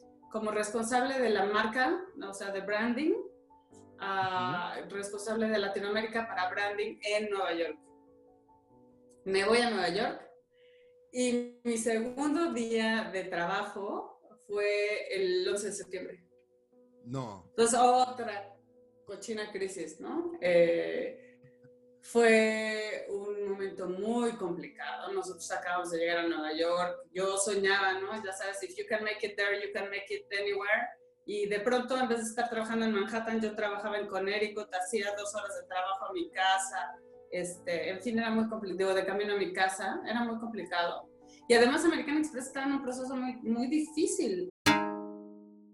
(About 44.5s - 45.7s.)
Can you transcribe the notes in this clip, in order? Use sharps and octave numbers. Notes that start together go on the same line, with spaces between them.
G#3 D#4 E4 G#4 F5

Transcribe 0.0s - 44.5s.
como responsable de la marca, o sea, de branding, responsable de Latinoamérica para branding en Nueva York. Me voy a Nueva York y mi segundo día de trabajo fue el 11 de septiembre. No. Entonces, otra cochina crisis, ¿no? Eh, fue un momento muy complicado. Nosotros acabamos de llegar a Nueva York. Yo soñaba, ¿no? Ya sabes, if you can make it there, you can make it anywhere. Y de pronto, en vez de estar trabajando en Manhattan, yo trabajaba en Connecticut, hacía dos horas de trabajo a mi casa. Este, en fin, era muy complicado, de camino a mi casa, era muy complicado. Y además American Express estaba en un proceso muy, muy difícil.